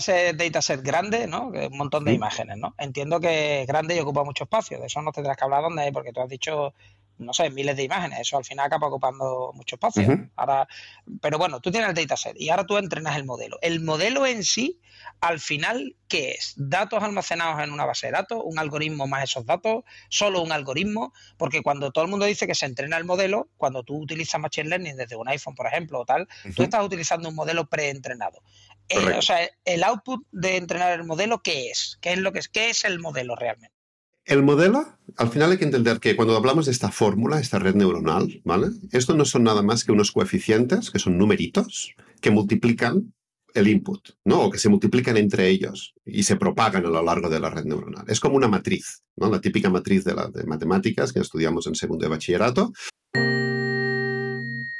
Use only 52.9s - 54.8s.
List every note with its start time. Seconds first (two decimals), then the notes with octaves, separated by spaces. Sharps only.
53.15 C3 A#3 G4 A#6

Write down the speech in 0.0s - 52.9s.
ese dataset grande, ¿no? Un montón de imágenes, ¿no? Entiendo que es grande y ocupa mucho espacio. De eso no tendrás que hablar dónde, porque tú has dicho no sé, miles de imágenes. Eso al final acaba ocupando mucho espacio. Ahora, pero bueno, tú tienes el dataset y ahora tú entrenas el modelo. El modelo en sí, al final, ¿qué es? Datos almacenados en una base de datos, un algoritmo más esos datos, solo un algoritmo, porque cuando todo el mundo dice que se entrena el modelo, cuando tú utilizas Machine Learning desde un iPhone, por ejemplo, o tal, tú estás utilizando un modelo preentrenado. Eh, o sea, el output de entrenar el modelo, ¿qué es? ¿Qué es lo que es? ¿Qué es el modelo realmente? El modelo, al final hay que entender que cuando hablamos de esta fórmula, esta red neuronal, ¿vale? Esto no son nada más que unos coeficientes, que son numeritos, que multiplican el input, ¿no? O que se multiplican entre ellos y se propagan a lo largo de la red neuronal. Es como una matriz, ¿no? La típica matriz de, la, de matemáticas que estudiamos en segundo de bachillerato,